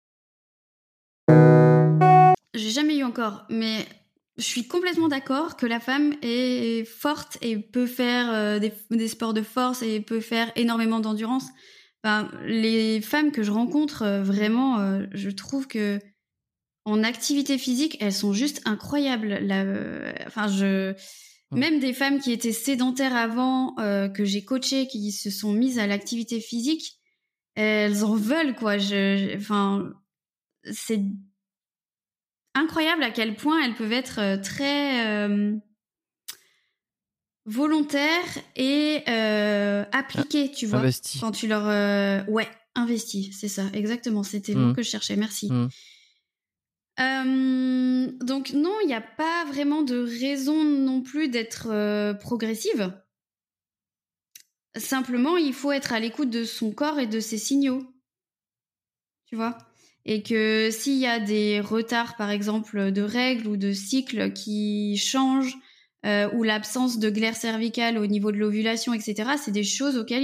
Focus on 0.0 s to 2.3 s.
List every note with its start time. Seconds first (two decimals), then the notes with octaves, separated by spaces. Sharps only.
1.28 B2 D#3
2.01 F#4